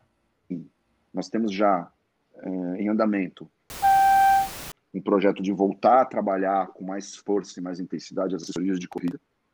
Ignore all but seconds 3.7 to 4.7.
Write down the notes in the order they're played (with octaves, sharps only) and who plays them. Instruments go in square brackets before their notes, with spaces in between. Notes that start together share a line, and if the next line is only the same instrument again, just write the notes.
[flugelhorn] G5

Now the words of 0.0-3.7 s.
nós temos já é, em andamento